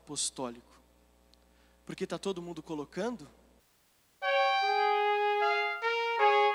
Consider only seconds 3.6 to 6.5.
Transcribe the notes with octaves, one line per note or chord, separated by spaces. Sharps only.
C#5 G5
G#4
F5
A#4
G#4 C#5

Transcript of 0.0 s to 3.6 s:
apostólico? Porque está todo mundo colocando?